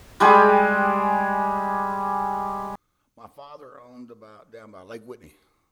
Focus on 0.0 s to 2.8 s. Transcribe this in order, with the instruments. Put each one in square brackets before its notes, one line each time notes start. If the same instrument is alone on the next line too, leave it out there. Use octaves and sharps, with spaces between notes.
[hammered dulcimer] G3 G#3 G4 G#4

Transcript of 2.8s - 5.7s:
My father owned about down by Lake Whitney.